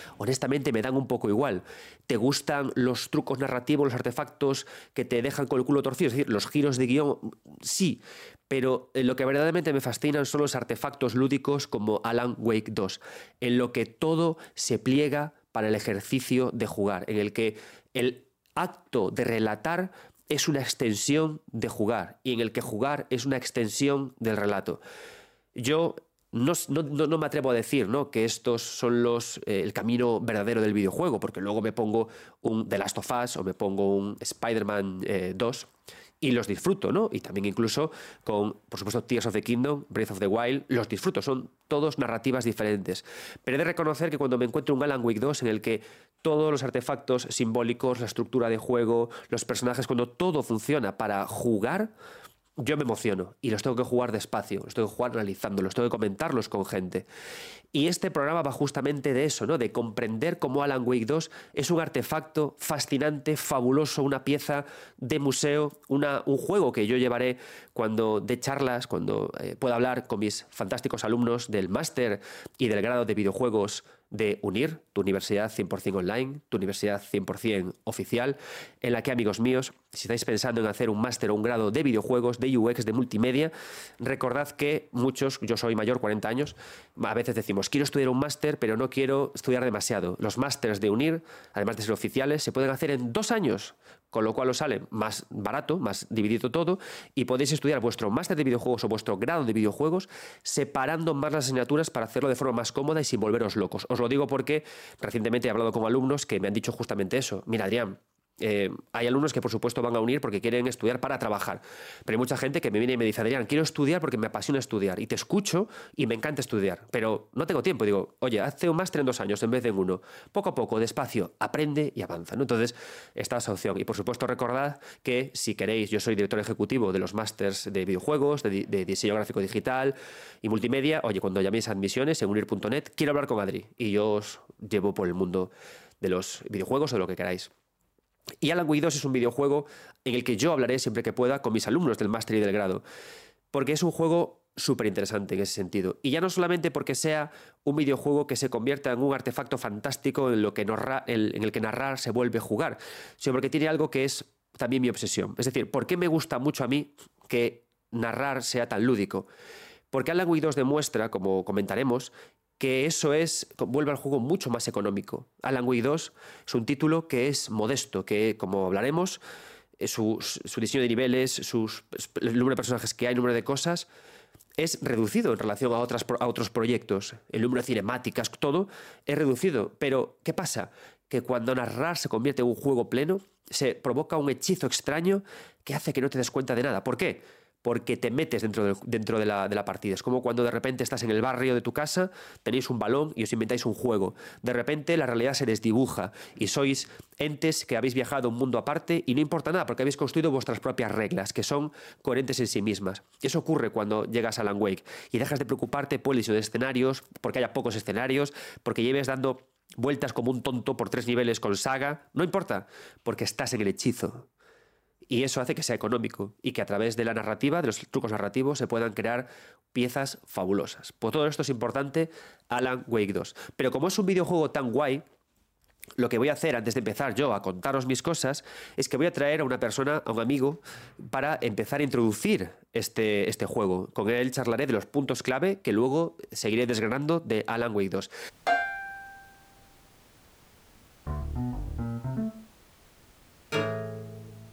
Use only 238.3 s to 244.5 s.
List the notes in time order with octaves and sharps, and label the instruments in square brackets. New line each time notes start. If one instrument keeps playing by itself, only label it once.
[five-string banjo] F5 [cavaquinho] G5
[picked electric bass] D2
D1
B2
G1
D1
A#2
C3
A3
[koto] A2 E3 G#4 A#4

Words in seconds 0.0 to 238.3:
Honestamente me dan un poco igual. ¿Te gustan los trucos narrativos, los artefactos que te dejan con el culo torcido? Es decir, los giros de guion, sí. Pero lo que verdaderamente me fascinan son los artefactos lúdicos como Alan Wake 2, en lo que todo se pliega para el ejercicio de jugar, en el que el acto de relatar es una extensión de jugar y en el que jugar es una extensión del relato. Yo no, no, me atrevo a decir ¿no? que estos son los, eh, el camino verdadero del videojuego, porque luego me pongo un The Last of Us o me pongo un Spider-Man 2 eh, y los disfruto, ¿no? Y también incluso con, por supuesto, Tears of the Kingdom, Breath of the Wild, los disfruto, son todos narrativas diferentes. Pero he de reconocer que cuando me encuentro un Alan Wake 2 en el que todos los artefactos simbólicos, la estructura de juego, los personajes, cuando todo funciona para jugar, yo me emociono y los tengo que jugar despacio, los tengo que jugar analizándolos, tengo que comentarlos con gente. Y este programa va justamente de eso, ¿no? De comprender cómo Alan Wake 2 es un artefacto fascinante, fabuloso, una pieza de museo, una, un juego que yo llevaré cuando de charlas, cuando eh, pueda hablar con mis fantásticos alumnos del máster y del grado de videojuegos de UNIR, tu universidad 100% online, tu universidad 100% oficial, en la que, amigos míos, si estáis pensando en hacer un máster o un grado de videojuegos, de UX, de multimedia, recordad que muchos, yo soy mayor, 40 años, a veces decimos, quiero estudiar un máster, pero no quiero estudiar demasiado. Los másters de UNIR, además de ser oficiales, se pueden hacer en dos años, con lo cual os sale más barato, más dividido todo, y podéis estudiar vuestro máster de videojuegos o vuestro grado de videojuegos separando más las asignaturas para hacerlo de forma más cómoda y sin volveros locos. Os lo digo porque recientemente he hablado con alumnos que me han dicho justamente eso. Mira, Adrián, eh, hay alumnos que por supuesto van a unir porque quieren estudiar para trabajar, pero hay mucha gente que me viene y me dice, Adrián, quiero estudiar porque me apasiona estudiar y te escucho y me encanta estudiar, pero no tengo tiempo. Digo, oye, hazte un máster en dos años en vez de uno. Poco a poco, despacio, aprende y avanza. Entonces, está esa opción. Y por supuesto, recordad que si queréis, yo soy director ejecutivo de los másters de videojuegos, de, de diseño gráfico digital y multimedia. Oye, cuando llaméis a admisiones en unir.net, quiero hablar con Adri y yo os llevo por el mundo de los videojuegos o de lo que queráis. Y Alan Wake 2 es un videojuego en el que yo hablaré siempre que pueda con mis alumnos del máster y del grado, porque es un juego súper interesante en ese sentido. Y ya no solamente porque sea un videojuego que se convierta en un artefacto fantástico en, lo que en el que narrar se vuelve a jugar, sino porque tiene algo que es también mi obsesión. Es decir, ¿por qué me gusta mucho a mí que narrar sea tan lúdico? Porque Alan Wake 2 demuestra, como comentaremos, que eso es, vuelve al juego mucho más económico. Alan Wake 2 es un título que es modesto, que como hablaremos, eh, su, diseño de niveles, sus, el número de personajes que hay, el número de cosas, es reducido en relación a, otras, a otros proyectos. El número de cinemáticas, todo es reducido. Pero, ¿qué pasa? Que cuando narrar se convierte en un juego pleno, se provoca un hechizo extraño que hace que no te des cuenta de nada. ¿Por qué? Porque te metes dentro, de, dentro de, la, partida. Es como cuando de repente estás en el barrio de tu casa, tenéis un balón y os inventáis un juego. De repente la realidad se desdibuja y sois entes que habéis viajado un mundo aparte y no importa nada porque habéis construido vuestras propias reglas, que son coherentes en sí mismas. Eso ocurre cuando llegas a Alan Wake y dejas de preocuparte por el de escenarios, porque haya pocos escenarios, porque lleves dando vueltas como un tonto por tres niveles con saga. No importa, porque estás en el hechizo. Y eso hace que sea económico y que a través de la narrativa, de los trucos narrativos, se puedan crear piezas fabulosas. Por todo esto es importante Alan Wake 2. Pero como es un videojuego tan guay, lo que voy a hacer antes de empezar yo a contaros mis cosas es que voy a traer a una persona, a un amigo, para empezar a introducir este, este juego. Con él charlaré de los puntos clave que luego seguiré desgranando de Alan Wake 2.